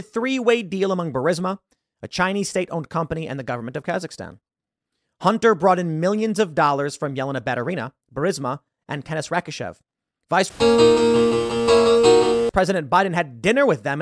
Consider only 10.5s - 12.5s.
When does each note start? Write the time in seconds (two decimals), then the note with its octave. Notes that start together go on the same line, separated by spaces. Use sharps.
10.60 A#3 C#4
10.78 A#2 D#4
10.97 A#3
11.14 A#2
11.32 A#2
11.50 A#2
11.68 A#3 C#4 E4
11.86 A#3
12.04 A#2 D#4 F#4
12.21 A#2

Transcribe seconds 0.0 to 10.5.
three way deal among Burisma, a Chinese state owned company, and the government of Kazakhstan. Hunter brought in millions of dollars from Yelena Baturina, Burisma, and Kenes Rakishev. Vice